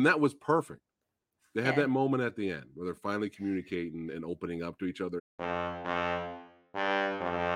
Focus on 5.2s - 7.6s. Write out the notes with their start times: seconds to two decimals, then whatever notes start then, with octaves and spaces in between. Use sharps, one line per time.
5.39 F2
5.84 F2
6.75 G2
7.21 F2